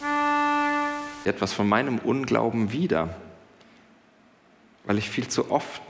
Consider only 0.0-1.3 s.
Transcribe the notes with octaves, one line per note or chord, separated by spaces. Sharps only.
D4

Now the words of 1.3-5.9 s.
etwas von meinem Unglauben wieder, weil ich viel zu oft